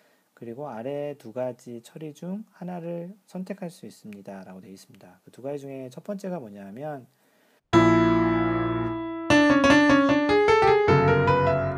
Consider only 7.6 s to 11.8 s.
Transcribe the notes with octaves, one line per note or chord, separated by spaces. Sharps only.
A#1 A#2 F3 E4
D4
C#4
C#4
D4
C#4
D4
G#4
A4
G4
G#4
G1 F#2 C#3 A4
A#4
B4
E5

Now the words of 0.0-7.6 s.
그리고 아래 두 가지 처리 중 하나를 선택할 수 있습니다. 라고 되어 있습니다. 그 두 가지 중에 첫 번째가 뭐냐면